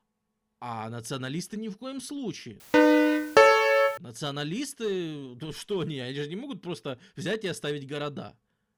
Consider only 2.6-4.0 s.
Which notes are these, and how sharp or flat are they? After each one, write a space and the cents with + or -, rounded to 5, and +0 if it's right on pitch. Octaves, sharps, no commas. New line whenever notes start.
D#4 -45 B4 +0
A4 +0 C#5 +0